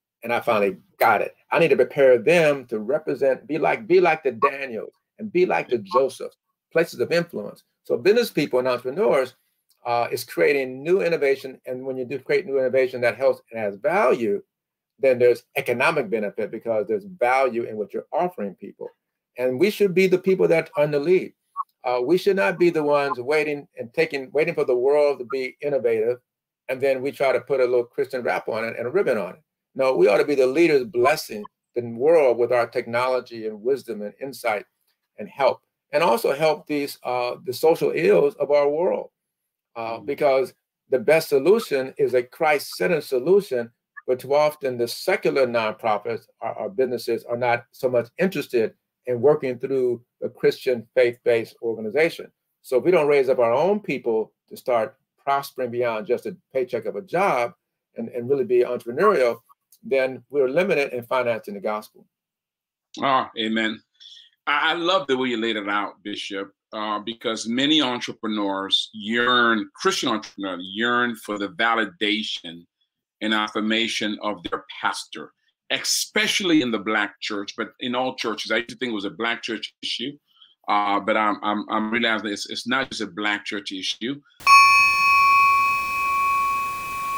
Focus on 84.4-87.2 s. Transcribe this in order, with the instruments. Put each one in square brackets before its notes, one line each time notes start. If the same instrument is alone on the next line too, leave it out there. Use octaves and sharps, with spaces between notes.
[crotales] C#6 D7